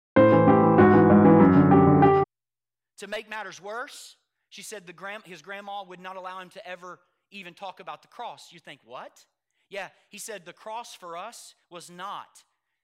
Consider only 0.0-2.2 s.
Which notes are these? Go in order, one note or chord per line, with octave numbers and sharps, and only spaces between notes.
A2 C5
E3
A2 G4
E3
G#2 F#4
E3
G#2
E3
F#2
D3
F#2 G4
D3
G4